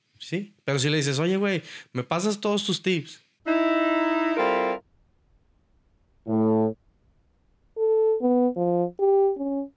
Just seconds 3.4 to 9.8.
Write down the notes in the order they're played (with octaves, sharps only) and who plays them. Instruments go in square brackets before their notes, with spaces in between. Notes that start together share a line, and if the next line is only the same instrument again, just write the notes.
[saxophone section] D#4 E4
G3 C4 E4 F4 A4 A#4
[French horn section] A2
[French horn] A4
B3
F3
G4
C#4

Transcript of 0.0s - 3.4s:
sí. Pero si le dices, oye, güey, me pasas todos tus tips,